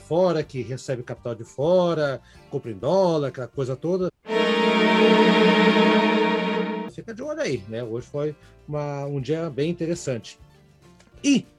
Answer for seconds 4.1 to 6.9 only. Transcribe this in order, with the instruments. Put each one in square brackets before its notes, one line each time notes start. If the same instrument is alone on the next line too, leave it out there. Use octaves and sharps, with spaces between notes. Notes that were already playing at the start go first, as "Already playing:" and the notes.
[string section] F#3 G#3 A3 C#4 D#4 A#4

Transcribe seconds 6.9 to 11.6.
fica de olho aí, né? Hoje foi uma, um dia bem interessante. E